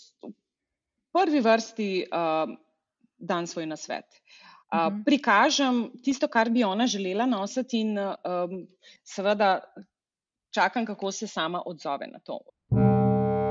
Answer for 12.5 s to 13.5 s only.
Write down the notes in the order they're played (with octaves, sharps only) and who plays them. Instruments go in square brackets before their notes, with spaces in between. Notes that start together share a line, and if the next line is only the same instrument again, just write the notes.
[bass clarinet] F2 [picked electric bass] B2 G3 C4